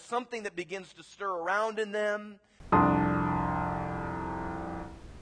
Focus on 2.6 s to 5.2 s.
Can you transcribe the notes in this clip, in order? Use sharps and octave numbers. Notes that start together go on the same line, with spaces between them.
C2 F2 D4 A5 C6 D#6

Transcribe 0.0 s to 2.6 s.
something that begins to stir around in them